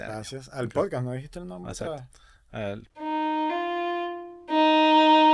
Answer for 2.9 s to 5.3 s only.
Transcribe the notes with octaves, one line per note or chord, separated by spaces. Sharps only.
D#4
F4
D#4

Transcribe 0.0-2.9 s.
años. Gracias. Al podcast, ¿no dijiste el nombre? El